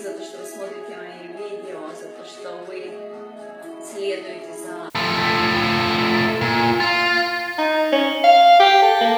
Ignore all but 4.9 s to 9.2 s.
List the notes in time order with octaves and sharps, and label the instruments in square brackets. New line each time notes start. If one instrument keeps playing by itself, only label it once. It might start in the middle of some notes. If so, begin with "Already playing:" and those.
[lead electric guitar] F3 A3
A#2
F4
[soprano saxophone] D#4
C#4
F5
G4
A4
A#3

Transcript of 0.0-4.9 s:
за то, что вы смотрите мои видео, за то, что вы следуете за